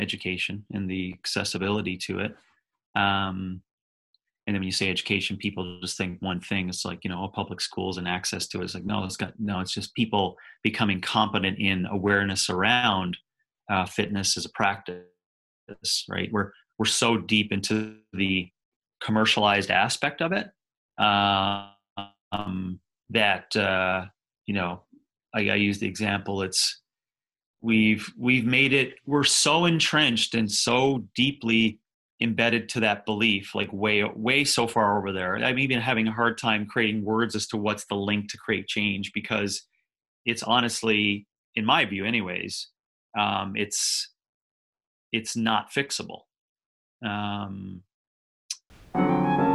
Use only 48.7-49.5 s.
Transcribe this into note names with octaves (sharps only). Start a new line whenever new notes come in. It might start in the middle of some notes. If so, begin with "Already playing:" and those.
F2 D3 F#3 F#5
G5
G#5
C#3 F#3 A#3 C#4 A5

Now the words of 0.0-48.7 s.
education and the accessibility to it. Um, and then when you say education, people just think one thing. It's like you know, all public schools and access to it. It's like no, it's got no. It's just people becoming competent in awareness around uh, fitness as a practice. Right? We're we're so deep into the commercialized aspect of it uh, um, that uh, you know I, I use the example. It's we've we've made it. We're so entrenched and so deeply embedded to that belief, like way way so far over there. I'm even having a hard time creating words as to what's the link to create change because it's honestly, in my view, anyways, um, it's it's not fixable. Um,